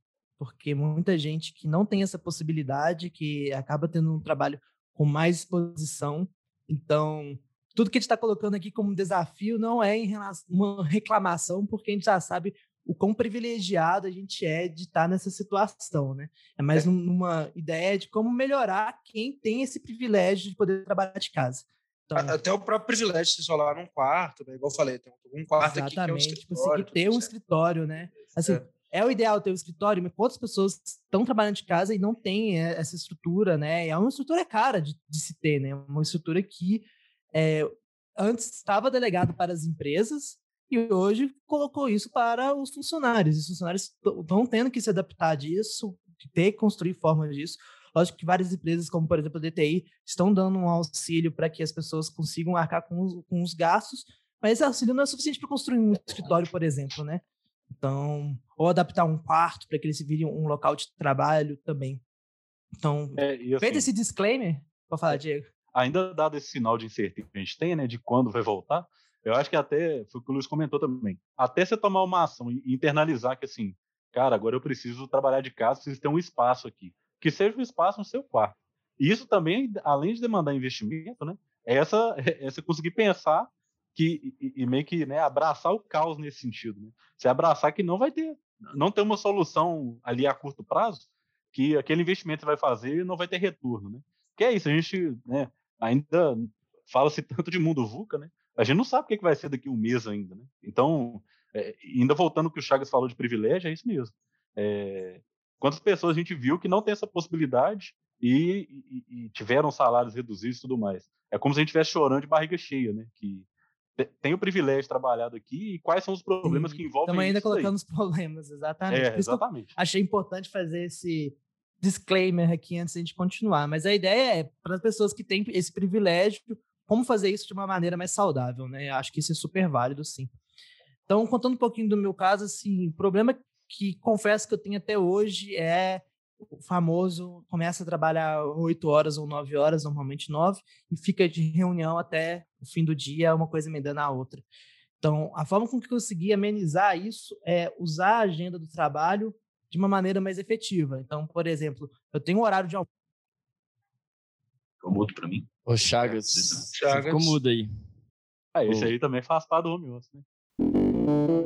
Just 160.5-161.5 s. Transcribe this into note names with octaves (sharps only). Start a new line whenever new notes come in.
E1
G1
A#1
D3
E3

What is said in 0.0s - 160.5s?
porque muita gente que não tem essa possibilidade, que acaba tendo um trabalho com mais exposição. Então, tudo que a gente está colocando aqui como desafio não é em relação, uma reclamação, porque a gente já sabe o quão privilegiado a gente é de estar tá nessa situação, né? É mais é. uma ideia de como melhorar quem tem esse privilégio de poder trabalhar de casa. Então, Até o próprio privilégio de se isolar num quarto, né? igual eu falei, tem um quarto exatamente, aqui que é um escritório. Tipo, ter um escritório, né? Assim, é é o ideal ter um escritório, mas quantas pessoas estão trabalhando de casa e não têm é, essa estrutura, né? É uma estrutura cara de, de se ter, né? Uma estrutura que é, antes estava delegado para as empresas e hoje colocou isso para os funcionários. Os funcionários estão tendo que se adaptar disso, ter que construir formas disso. Lógico que várias empresas, como por exemplo a DTI, estão dando um auxílio para que as pessoas consigam arcar com os, com os gastos, Mas esse auxílio não é suficiente para construir um escritório, por exemplo, né? Então, ou adaptar um quarto para que ele se vire um local de trabalho também. Então, é, assim, feito esse disclaimer, para falar, é, Diego. Ainda dado esse sinal de incerteza que a gente tem, né, de quando vai voltar, eu acho que até, foi o que o Luiz comentou também, até você tomar uma ação e internalizar que assim, cara, agora eu preciso trabalhar de casa, preciso ter um espaço aqui, que seja um espaço no seu quarto. E isso também, além de demandar investimento, né, é essa, é você conseguir pensar que, e, e, meio que né, abraçar o caos nesse sentido. Né? Você abraçar que não vai ter, não tem uma solução ali a curto prazo, que aquele investimento vai fazer não vai ter retorno. Né? Que é isso, a gente né, ainda fala-se tanto de mundo VUCA, né? A gente não sabe o que, vai ser daqui a um mês ainda, né? Então, é, ainda voltando ao que o Chagas falou de privilégio, é isso mesmo. É, quantas pessoas a gente viu que não tem essa possibilidade e, e, e, tiveram salários reduzidos e tudo mais. É como se a gente estivesse chorando de barriga cheia, né? Que tem o privilégio de trabalhar aqui e quais são os problemas Sim, que envolvem Estamos ainda colocando os problemas, exatamente. É, exatamente. achei importante fazer esse disclaimer aqui antes de a gente continuar. Mas a ideia é para as pessoas que têm esse privilégio, como fazer isso de uma maneira mais saudável, né? Acho que isso é super válido, sim. Então, contando um pouquinho do meu caso, assim, o problema que confesso que eu tenho até hoje é o famoso começa a trabalhar oito horas ou nove horas, normalmente nove, e fica de reunião até o fim do dia, uma coisa emendando a outra. Então, a forma com que eu consegui amenizar isso é usar a agenda do trabalho de uma maneira mais efetiva. Então, por exemplo, eu tenho um horário de almoço. Ficou mudo para mim? Ô, Chagas, Chagas. ficou mudo aí. Ah, esse aí também faz parte do home office, né?